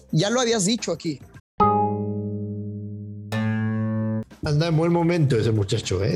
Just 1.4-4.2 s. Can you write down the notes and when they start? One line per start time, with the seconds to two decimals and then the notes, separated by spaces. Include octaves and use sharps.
1.60 G#2 G3 G#4
3.32 A2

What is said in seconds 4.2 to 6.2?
Anda en buen momento ese muchacho, ¿eh?